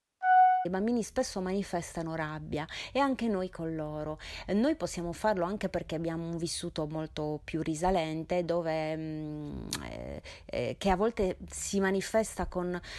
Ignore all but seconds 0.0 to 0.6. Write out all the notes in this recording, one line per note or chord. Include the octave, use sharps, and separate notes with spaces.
F#5